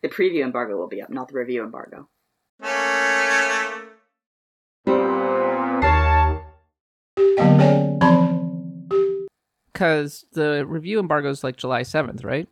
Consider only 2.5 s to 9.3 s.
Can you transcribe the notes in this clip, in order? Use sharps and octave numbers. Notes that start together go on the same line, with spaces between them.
A3 A#3 C#4
A#2 G3 B3 C4
D#2 A#4 C#5 A5 C7
G4
D3 F#3 A#3 B3 D#5 G5
C#4 G#4 C#5 D5 G5 G#5
E3 F3 C4 D5 A5 B5
G4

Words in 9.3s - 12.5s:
Because the review embargo is like July 7th, right?